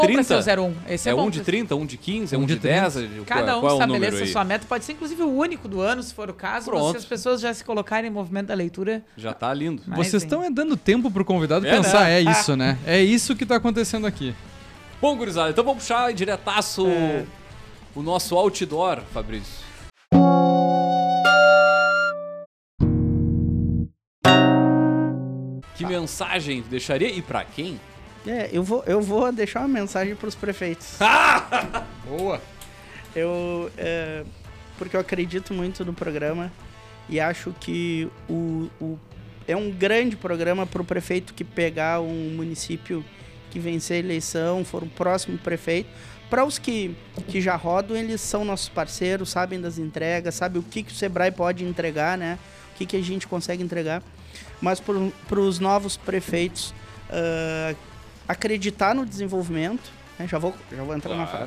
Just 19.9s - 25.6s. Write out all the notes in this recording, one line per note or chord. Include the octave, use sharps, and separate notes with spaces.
F3 C#4 F#5
D5 F6
F1 F2 A#2 D#3
C3 F#3 D#4 A#5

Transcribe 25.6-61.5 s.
Que mensagem deixaria e pra quem? É, eu vou, eu vou deixar uma mensagem pros prefeitos. Boa. Eu, é, porque eu acredito muito no programa e acho que o, o- é um grande programa para o prefeito que pegar um município que vencer a eleição, for o próximo prefeito. Para os que, que já rodam, eles são nossos parceiros, sabem das entregas, sabem o que, que o Sebrae pode entregar, né? O que, que a gente consegue entregar. Mas para os novos prefeitos, ah, acreditar no desenvolvimento, né? já, vou, já vou entrar na Claro.